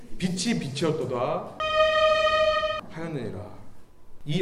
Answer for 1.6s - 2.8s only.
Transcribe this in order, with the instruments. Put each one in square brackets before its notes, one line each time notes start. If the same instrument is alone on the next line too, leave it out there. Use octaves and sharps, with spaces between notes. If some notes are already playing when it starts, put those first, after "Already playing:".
Already playing: [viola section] D#5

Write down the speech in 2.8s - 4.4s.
하였느니라. 이